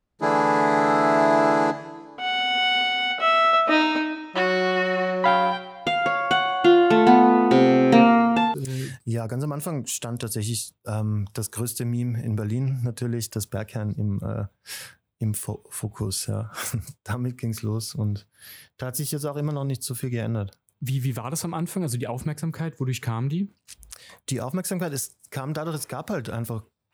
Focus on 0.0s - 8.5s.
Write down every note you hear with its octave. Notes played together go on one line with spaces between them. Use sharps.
D3 E3 A3 D4 E4 G#4
F#5
E5
D#4 D#5
F#3 F#4
F5 G5 B5
F5
C#5
F#5
F4
A3
B3
C3
A#3
A5